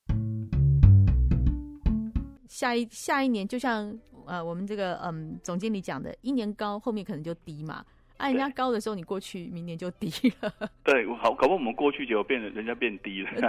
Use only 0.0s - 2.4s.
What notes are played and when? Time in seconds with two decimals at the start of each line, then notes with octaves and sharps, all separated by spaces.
0.09 A2
0.53 C#2
0.83 G2
1.07 B1
1.31 B1
1.46 D4
1.86 A3
2.16 C#4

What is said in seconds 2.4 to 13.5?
下一下一年，就像呃，我们这个嗯总经理讲的，一年高，后面可能就低嘛。按、啊、人家高的时候，你过去，明年就低了。对，好，搞不好我们过去就变得人家变低了。